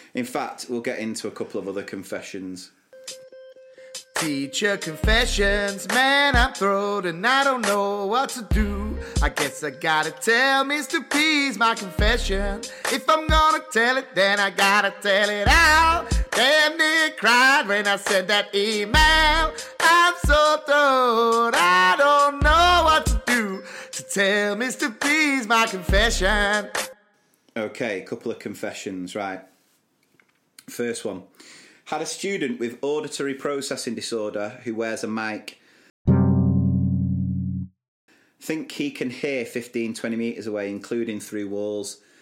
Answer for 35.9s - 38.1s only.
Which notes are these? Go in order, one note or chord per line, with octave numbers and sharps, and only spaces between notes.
F#2 C3 G3